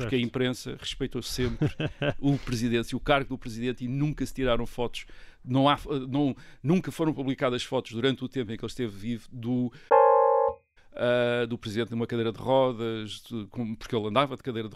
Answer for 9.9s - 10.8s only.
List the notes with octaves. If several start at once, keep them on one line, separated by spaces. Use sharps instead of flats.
A#4 C5 C#5 G#5 A5 C6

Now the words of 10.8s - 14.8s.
uh, do presidente numa cadeira de rodas, de, como, porque ele andava de cadeira de